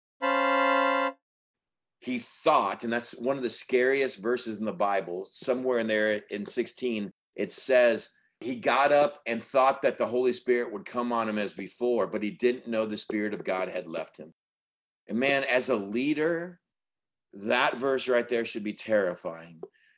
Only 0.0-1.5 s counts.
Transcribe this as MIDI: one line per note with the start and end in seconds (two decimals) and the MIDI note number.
0.22 1.07 61
0.22 1.07 72
0.22 1.07 77
0.22 1.07 81
0.22 1.07 83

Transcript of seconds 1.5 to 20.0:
He thought, and that's one of the scariest verses in the Bible, somewhere in there in 16, it says, he got up and thought that the Holy Spirit would come on him as before, but he didn't know the Spirit of God had left him. And man, as a leader, that verse right there should be terrifying